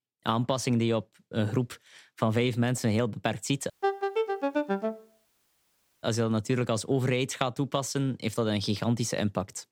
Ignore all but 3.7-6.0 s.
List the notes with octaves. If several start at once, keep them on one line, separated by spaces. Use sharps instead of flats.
G4
G4
A4
G4
C#4
D4
G3
A3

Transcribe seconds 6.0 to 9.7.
Als je dat natuurlijk als overheid gaat toepassen, heeft dat een gigantische impact.